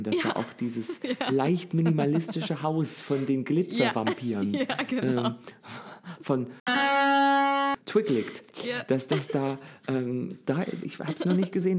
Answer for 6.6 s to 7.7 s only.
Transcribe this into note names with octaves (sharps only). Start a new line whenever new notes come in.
B3
C#4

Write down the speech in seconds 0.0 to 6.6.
dass da auch dieses leicht minimalistische Haus von den Glitzervampiren Ja, genau. ähm, von